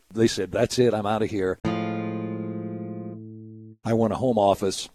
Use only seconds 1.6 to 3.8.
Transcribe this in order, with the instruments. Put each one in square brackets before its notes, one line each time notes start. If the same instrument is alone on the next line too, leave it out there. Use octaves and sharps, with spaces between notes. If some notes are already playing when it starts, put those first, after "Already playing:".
[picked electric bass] A2 [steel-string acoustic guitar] F3 G#3 F4